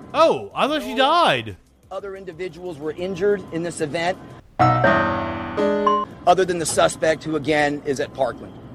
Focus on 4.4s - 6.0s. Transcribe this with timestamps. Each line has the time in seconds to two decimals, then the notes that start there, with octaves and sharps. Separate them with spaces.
4.59 B1 D#4 F5 F#5 E6
4.84 E2 G2 C#5 E5 D#6
5.57 G#3 D4
5.87 C6